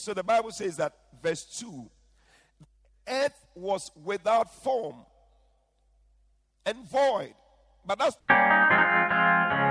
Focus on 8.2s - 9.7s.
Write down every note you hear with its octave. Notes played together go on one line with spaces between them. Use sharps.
G3 A#3 C#4 G4
D#4
F3 G#3 C4 F4
D#4
F4
F3 G#3 C4 F4
C#3 F3 G#3 C#4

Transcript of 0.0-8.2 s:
so the Bible says that, verse 2 earth was without form and void. But that's